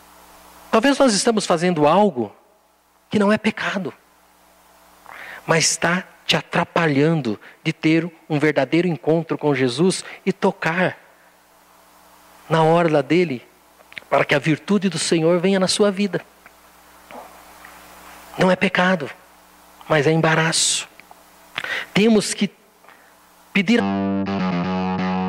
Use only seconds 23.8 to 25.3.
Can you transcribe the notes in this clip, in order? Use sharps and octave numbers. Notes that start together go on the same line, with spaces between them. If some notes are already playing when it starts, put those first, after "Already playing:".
Already playing: G2
G2
F#2
F2
F#2
F#2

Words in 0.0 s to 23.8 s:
Talvez nós estamos fazendo algo que não é pecado, mas está te atrapalhando de ter um verdadeiro encontro com Jesus e tocar na orla dele para que a virtude do Senhor venha na sua vida. Não é pecado, mas é embaraço. Temos que pedir